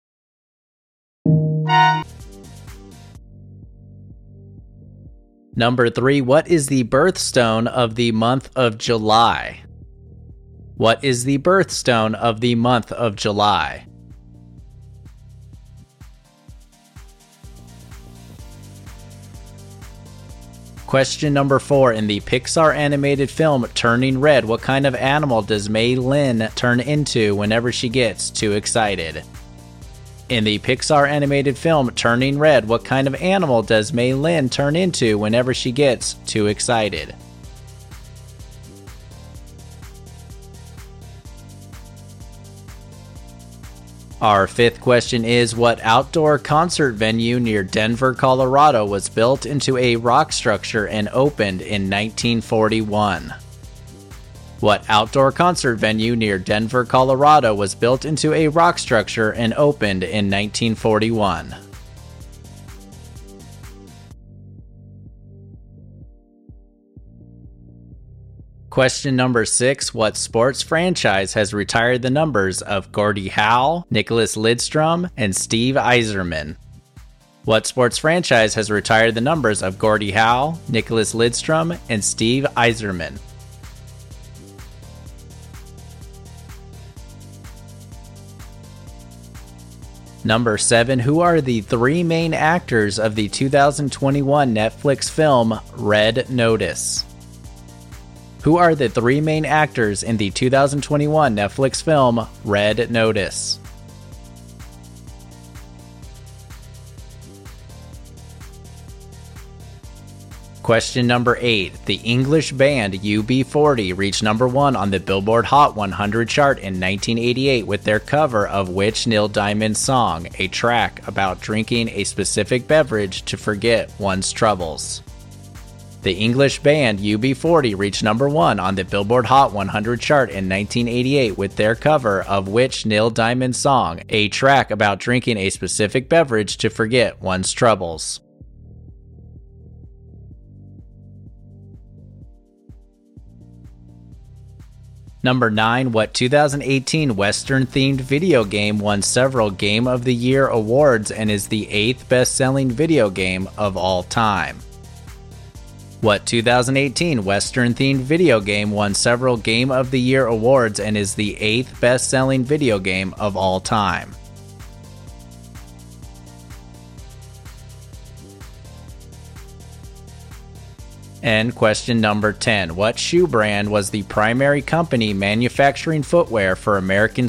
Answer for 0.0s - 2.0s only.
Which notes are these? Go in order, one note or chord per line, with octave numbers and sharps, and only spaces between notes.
D#3
F4 F#5 A#5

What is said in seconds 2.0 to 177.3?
Number three, what is the birthstone of the month of July? What is the birthstone of the month of July? Question number four In the Pixar animated film Turning Red, what kind of animal does Mei Lin turn into whenever she gets too excited? In the Pixar animated film Turning Red, what kind of animal does Mei Lin turn into whenever she gets too excited? Our fifth question is What outdoor concert venue near Denver, Colorado was built into a rock structure and opened in 1941? What outdoor concert venue near Denver, Colorado was built into a rock structure and opened in 1941? Question number six What sports franchise has retired the numbers of Gordie Howe, Nicholas Lidstrom, and Steve Yzerman? What sports franchise has retired the numbers of Gordie Howe, Nicholas Lidstrom, and Steve Yzerman? Number 7. Who are the three main actors of the 2021 Netflix film Red Notice? Who are the three main actors in the 2021 Netflix film Red Notice? Question number 8. The English band UB40 reached number 1 on the Billboard Hot 100 chart in 1988 with their cover of which Neil Diamond song, a track about drinking a specific beverage to forget one's troubles. The English band UB40 reached number 1 on the Billboard Hot 100 chart in 1988 with their cover of which Neil Diamond song, a track about drinking a specific beverage to forget one's troubles. Number 9, what 2018 Western themed video game won several Game of the Year awards and is the eighth best selling video game of all time? What 2018 Western themed video game won several Game of the Year awards and is the eighth best selling video game of all time? And question number 10 What shoe brand was the primary company manufacturing footwear for American